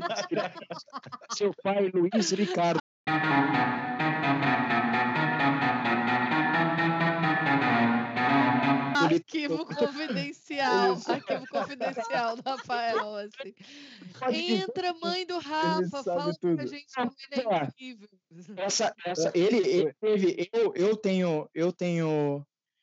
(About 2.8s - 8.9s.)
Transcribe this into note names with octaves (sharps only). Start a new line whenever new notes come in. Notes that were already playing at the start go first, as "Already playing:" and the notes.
D#3
D#3
C#3
B2
D#3
C#3
C#3
B2
A#2
B2
D#3
C#3
B2
A#2
B2
D#3
E3
E3
E3
D#3
C#3
B2
A#2
B2
C#3
B2
C#3